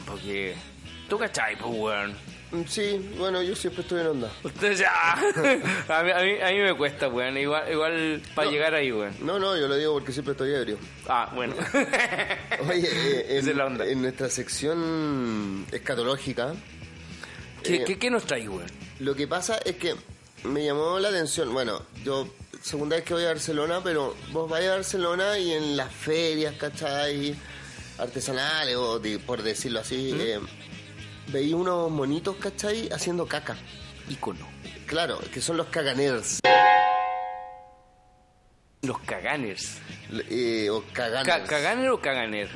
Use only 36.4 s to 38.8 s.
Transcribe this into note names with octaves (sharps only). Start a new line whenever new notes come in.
C5 F#5 G#5 A#5